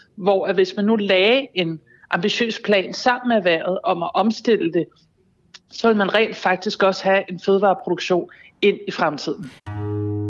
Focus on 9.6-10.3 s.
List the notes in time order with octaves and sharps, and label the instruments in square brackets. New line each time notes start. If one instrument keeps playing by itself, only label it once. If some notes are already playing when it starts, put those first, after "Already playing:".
[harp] G#2